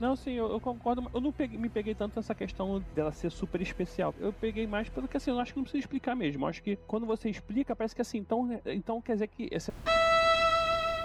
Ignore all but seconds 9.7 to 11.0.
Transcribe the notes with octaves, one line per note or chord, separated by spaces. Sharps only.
E5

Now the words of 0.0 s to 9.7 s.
Não, sim, eu, eu concordo. mas Eu não peguei- me peguei tanto nessa questão dela ser super especial. Eu peguei mais pelo que assim, eu acho que não precisa explicar mesmo. Eu acho que quando você explica, parece que assim, então, então quer dizer que se